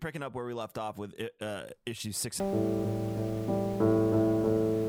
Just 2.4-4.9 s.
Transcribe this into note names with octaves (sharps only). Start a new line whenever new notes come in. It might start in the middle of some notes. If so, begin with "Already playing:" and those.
Already playing: G3
A2
A2
A2
G3
A2
A2
A2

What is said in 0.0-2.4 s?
picking up where we left off with uh, issues six